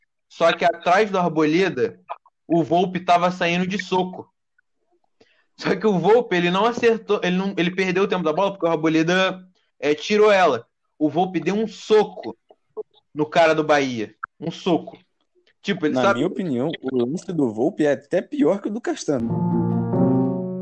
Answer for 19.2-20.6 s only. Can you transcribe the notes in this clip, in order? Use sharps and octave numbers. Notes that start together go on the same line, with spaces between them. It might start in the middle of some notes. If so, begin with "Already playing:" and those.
Already playing: A#2
F3
A#2
A#3
C3 F#3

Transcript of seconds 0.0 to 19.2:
só que atrás do Arboleda, o Volpe estava saindo de soco. Só que o Volpe, ele não acertou, ele, não, ele perdeu o tempo da bola porque o Arboleda é, tirou ela. O Volpe deu um soco no cara do Bahia. Um soco. Tipo, Na sabe. minha opinião, o lance do Volpe é até pior que o do Castan.